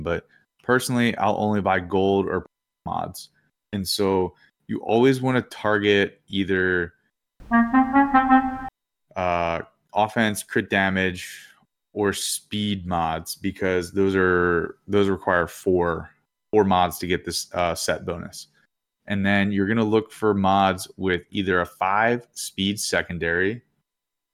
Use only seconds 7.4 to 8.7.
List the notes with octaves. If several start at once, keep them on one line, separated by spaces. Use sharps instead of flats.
A#3
C4
C#4
C4
C4